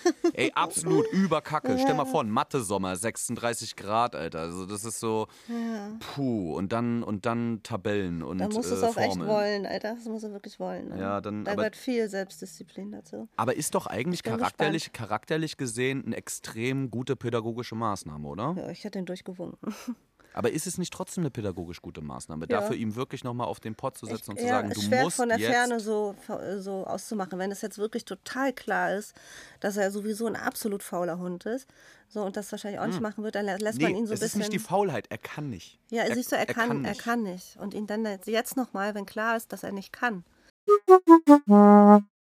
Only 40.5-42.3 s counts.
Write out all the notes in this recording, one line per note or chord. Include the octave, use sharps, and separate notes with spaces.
G#4
F#4
E4
D4
G#3